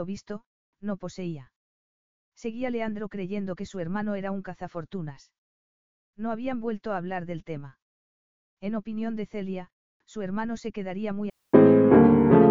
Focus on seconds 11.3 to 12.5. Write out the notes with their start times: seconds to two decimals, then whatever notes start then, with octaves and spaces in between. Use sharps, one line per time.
11.53 A2 E3 G#3 C4
11.91 D#2 D3 G3 A#3
12.30 C#3 F3 A3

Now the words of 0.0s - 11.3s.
visto, no poseía. Seguía Leandro creyendo que su hermano era un cazafortunas. No habían vuelto a hablar del tema. En opinión de Celia, su hermano se quedaría muy